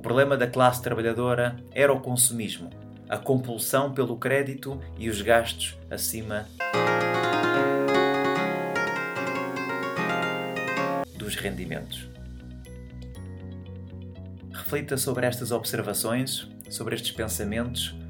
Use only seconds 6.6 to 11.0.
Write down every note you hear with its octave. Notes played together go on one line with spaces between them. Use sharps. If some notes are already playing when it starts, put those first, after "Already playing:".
Already playing: C5 F5
A#2 F3 C4 D#4 G#4
A#4
G#4
F#4
F4
D#4
F4
C#3 G#3 D#4
G#4
F#4
G#4
F#4
F3 G#3 C#4 G#4
A#4
A#4
C5
C3 F#3 C#4 C5
C5
C#5
C5
A#4
C#5
C3 F3 G#3 C4 D#4 D#5
F5
F5
D#5
C5
C#3 F3 A#3 C#5